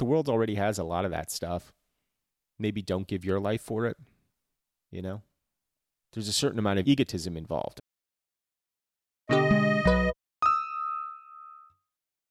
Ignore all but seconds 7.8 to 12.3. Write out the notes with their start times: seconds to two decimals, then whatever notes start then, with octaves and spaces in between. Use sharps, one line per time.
9.29 B2 D3 G4 D#5
9.51 G#3
9.85 B1 F#3 B4
10.42 D#6 E6